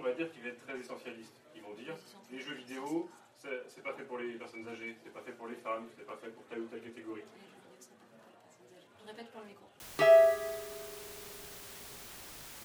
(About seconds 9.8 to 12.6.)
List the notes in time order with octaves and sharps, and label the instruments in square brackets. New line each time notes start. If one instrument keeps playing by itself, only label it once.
[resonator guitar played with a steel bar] G4 G#4 E5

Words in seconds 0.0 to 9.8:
va dire, qui va être très essentialiste. Ils vont dire, les jeux vidéo, c'est pas fait pour les personnes âgées, c'est pas fait pour les femmes, c'est pas fait pour telle ou telle catégorie. Je répète pour le micro.